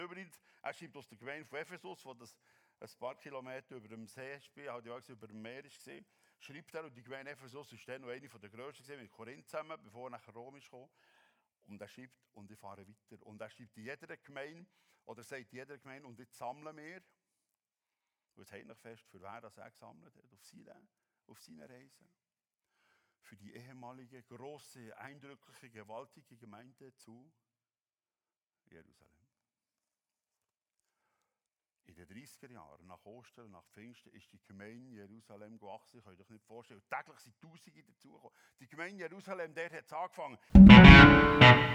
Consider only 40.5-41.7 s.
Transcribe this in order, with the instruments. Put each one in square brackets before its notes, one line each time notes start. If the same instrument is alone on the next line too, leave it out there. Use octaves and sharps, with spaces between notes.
[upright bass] F#3
[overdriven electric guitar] B2 [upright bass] G#3
[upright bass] F#3
[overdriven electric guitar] C#3 [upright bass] E3
[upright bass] D3
[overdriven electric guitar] B2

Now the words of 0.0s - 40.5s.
Übrigens, er schreibt aus der Gemeinde von Ephesus, wo das ein paar Kilometer über dem See ja über dem Meer war, schreibt er, und die Gemeinde Ephesus war dann noch eine der grössten, mit Korinth zusammen, bevor er nach Rom ist gekommen. Und er schreibt, und ich fahre weiter. Und er schreibt in jeder Gemeinde, oder sagt jeder Gemeinde, und jetzt sammeln wir, und jetzt noch fest, für wer das er gesammelt hat, auf seine, auf seine Reise. Für die ehemalige, große, eindrückliche, gewaltige Gemeinde zu Jerusalem. In den 30er Jahren, nach Ostern, nach Pfingsten, ist die Gemeinde Jerusalem gewachsen. Ich kann euch nicht vorstellen. Täglich sind Tausende dazugekommen. Die Gemeinde Jerusalem, der hat es angefangen.